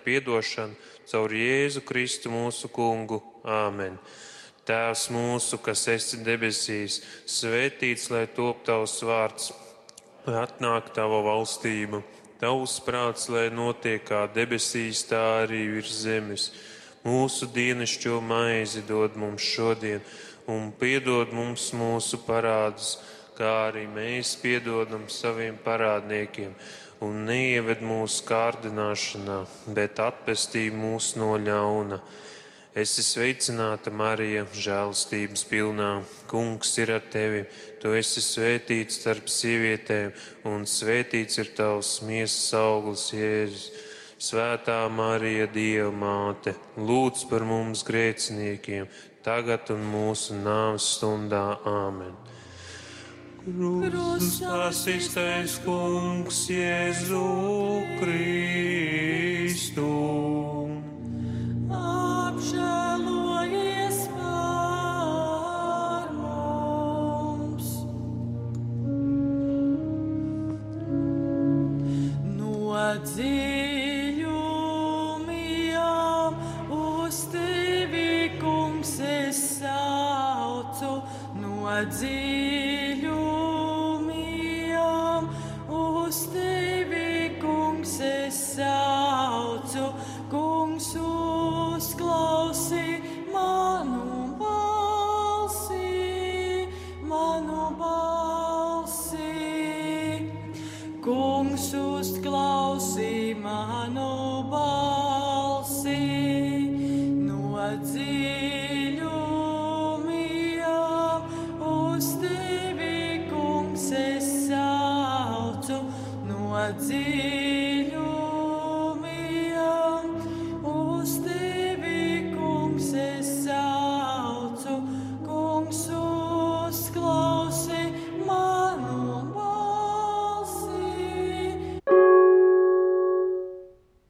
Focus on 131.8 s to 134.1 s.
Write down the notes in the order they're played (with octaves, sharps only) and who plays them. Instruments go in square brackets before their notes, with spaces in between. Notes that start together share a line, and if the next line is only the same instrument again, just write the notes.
[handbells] F#4 G#4 C#5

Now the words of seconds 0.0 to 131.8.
piedošanu caur Jēzu Kristu mūsu kungu. Āmen! Tēvs mūsu, kas esi debesīs, svētīts, lai top tavs vārds, lai atnāk tava valstība, tavs prāts, lai notiek kā debesīs, tā arī virs zemes. Mūsu dienascho maizi dod mums šodien, un piedod mums mūsu parādus, kā arī mēs piedodam saviem parādniekiem, un neieved mūsu kārdināšanā, bet atpestī mūs no ļauna. Esi sveicināta, Marija, žēlastības pilnā. Kungs ir ar tevi. Tu esi svētīts starp sievietēm, un svētīts ir tavs miesas augurs, Jēzus. Svētā Marija, Dieva māte, lūdz par mums grēciniekiem, tagad un mūsu nāves stundā. Āmen! Krustā iztais kungs Jēzu Kristu. Apžēlojies par mums. No dziļumiem uz tevi, kungs, es saucu. No dziļumiem uz tevi, kungs, es saucu. Kungs uzklausī manu balsi, manu balsi. Kungs uzklausī manu balsi no